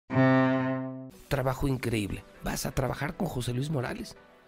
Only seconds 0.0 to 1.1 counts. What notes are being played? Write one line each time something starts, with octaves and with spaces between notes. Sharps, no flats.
C3